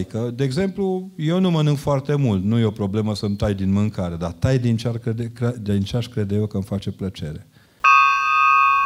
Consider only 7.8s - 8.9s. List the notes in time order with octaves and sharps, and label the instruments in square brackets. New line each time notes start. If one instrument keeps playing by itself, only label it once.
[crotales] C#6 D#6 G6 D#7 E7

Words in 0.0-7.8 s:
Că, de exemplu, eu nu mănânc foarte mult, nu e o problemă să-mi tai din mâncare, dar tai din ce, crede, din ce aș crede eu că îmi face plăcere.